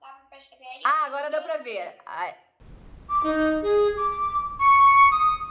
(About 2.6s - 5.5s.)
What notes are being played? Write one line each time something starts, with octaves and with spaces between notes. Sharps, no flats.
D6
D#4
G#4
D6
C#6
D#6